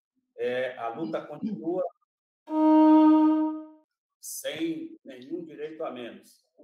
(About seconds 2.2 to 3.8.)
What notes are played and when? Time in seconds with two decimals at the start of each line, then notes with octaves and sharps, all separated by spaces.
2.51 D#4